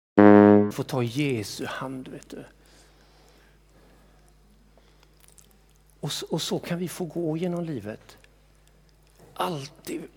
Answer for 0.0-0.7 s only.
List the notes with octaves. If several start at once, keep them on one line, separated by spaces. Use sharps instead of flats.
G#2